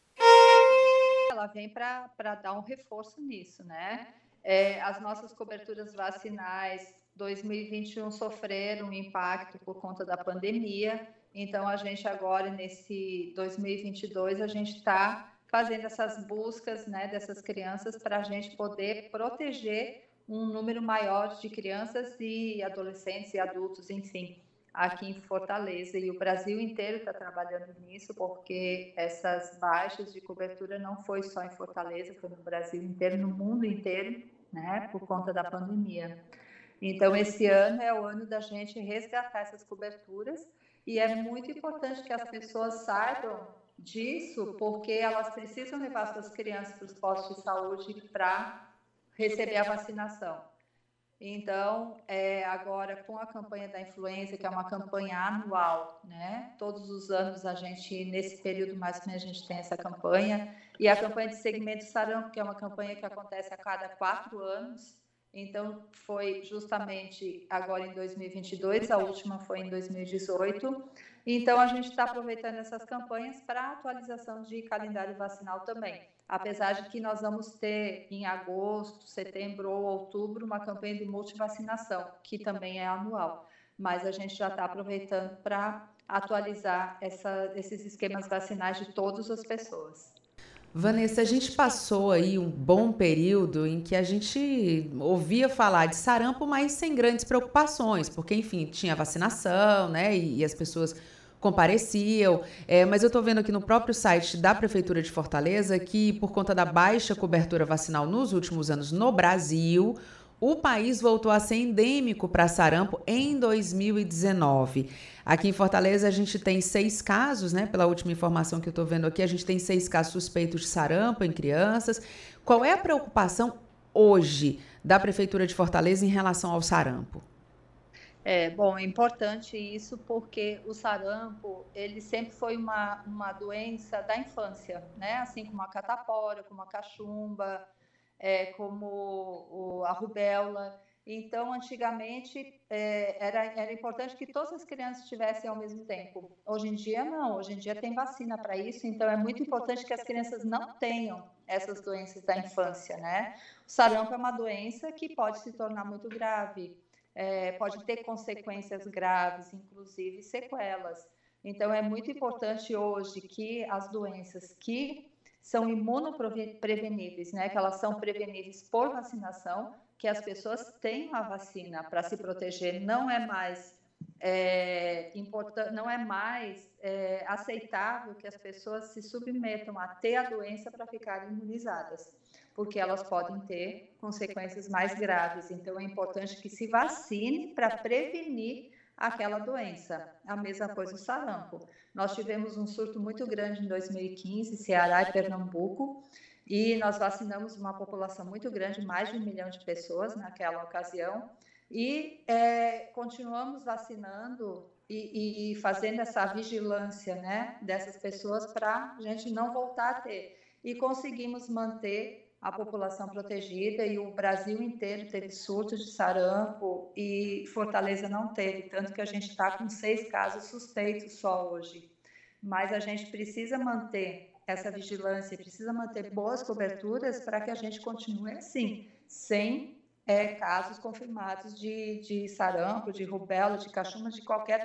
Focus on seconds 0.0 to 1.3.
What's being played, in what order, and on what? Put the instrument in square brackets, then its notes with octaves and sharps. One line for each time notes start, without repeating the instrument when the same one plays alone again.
[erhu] A#4 [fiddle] C5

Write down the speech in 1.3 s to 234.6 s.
ela vem para dar um reforço nisso, né? É, as nossas coberturas vacinais 2021 sofreram um impacto por conta da pandemia, então a gente agora nesse 2022 a gente está fazendo essas buscas, né, dessas crianças para a gente poder proteger um número maior de crianças e adolescentes e adultos, enfim, aqui em Fortaleza e o Brasil inteiro está trabalhando nisso porque essas baixas de cobertura não foi só em Fortaleza, foi no Brasil inteiro, no mundo inteiro, né, por conta da pandemia. Então esse ano é o ano da gente resgatar essas coberturas e é muito importante que as pessoas saibam disso, porque elas precisam levar suas crianças para os postos de saúde para receber a vacinação. Então, é, agora com a campanha da influenza, que é uma campanha anual, né? Todos os anos a gente, nesse período mais ou menos, a gente tem essa campanha. E a campanha de segmento sarampo, que é uma campanha que acontece a cada quatro anos. Então, foi justamente agora em 2022, a última foi em 2018. Então, a gente está aproveitando essas campanhas para atualização de calendário vacinal também. Apesar de que nós vamos ter em agosto, setembro ou outubro uma campanha de multivacinação, que também é anual. Mas a gente já está aproveitando para atualizar essa, esses esquemas vacinais de todas as pessoas. Vanessa, a gente passou aí um bom período em que a gente ouvia falar de sarampo, mas sem grandes preocupações, porque, enfim, tinha vacinação, né? E, e as pessoas compareciam. É, mas eu estou vendo aqui no próprio site da Prefeitura de Fortaleza que, por conta da baixa cobertura vacinal nos últimos anos no Brasil, o país voltou a ser endêmico para sarampo em 2019. Aqui em Fortaleza a gente tem seis casos, né? Pela última informação que eu estou vendo aqui, a gente tem seis casos suspeitos de sarampo em crianças. Qual é a preocupação hoje da Prefeitura de Fortaleza em relação ao sarampo? É, bom, é importante isso porque o sarampo, ele sempre foi uma, uma doença da infância, né? Assim como a catapora, como a cachumba, é, como o, a rubéola. Então, antigamente, é, era, era importante que todas as crianças tivessem ao mesmo tempo. Hoje em dia, não. Hoje em dia tem vacina para isso, então é muito importante que as crianças não tenham essas doenças da infância, né? O sarampo é uma doença que pode se tornar muito grave, é, pode ter consequências graves, inclusive sequelas. Então, é muito importante hoje que as doenças que são imunopreveníveis, né, que elas são preveníveis por vacinação, que as pessoas tenham a vacina para se proteger. Não é mais é, não é mais é, aceitável que as pessoas se submetam a ter a doença para ficarem imunizadas, porque elas podem ter consequências mais graves. Então, é importante que se vacine para prevenir aquela doença. A mesma coisa o sarampo. Nós tivemos um surto muito grande em 2015, Ceará e Pernambuco, e nós vacinamos uma população muito grande, mais de um milhão de pessoas naquela ocasião, e é, continuamos vacinando e, e, fazendo essa vigilância né, dessas pessoas para a gente não voltar a ter. E conseguimos manter a população protegida e o Brasil inteiro teve surtos de sarampo e Fortaleza não teve, tanto que a gente está com seis casos suspeitos só hoje. Mas a gente precisa manter essa vigilância, precisa manter boas coberturas para que a gente continue assim, sem é, casos confirmados de, de sarampo, de rubéola, de cachumba, de qualquer